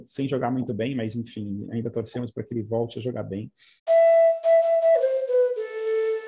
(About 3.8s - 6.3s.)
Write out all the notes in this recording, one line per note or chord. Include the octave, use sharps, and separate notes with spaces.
E5
E5
E5
E5
B4
C5
B4
A4